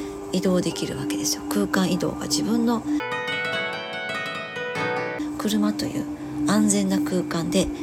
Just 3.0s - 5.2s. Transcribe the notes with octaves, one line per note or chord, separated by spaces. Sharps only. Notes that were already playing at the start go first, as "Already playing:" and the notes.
Already playing: B2 B3 A4 B4
D#5
E5 F#5
E5
F#3 A3 E4 F#5
G5
F#5
E5
D#5
E5
D#5
B4
B2 F#3 B3 D#4 A4
G4